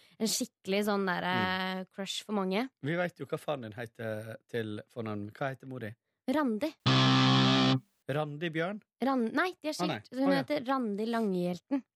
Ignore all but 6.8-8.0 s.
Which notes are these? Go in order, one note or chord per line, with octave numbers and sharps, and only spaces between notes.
C2 C3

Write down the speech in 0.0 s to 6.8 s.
en skikkelig sånn der, mm. crush for mange. Vi veit jo hva faren din heter til fornavn. Hva heter mor di? Randi.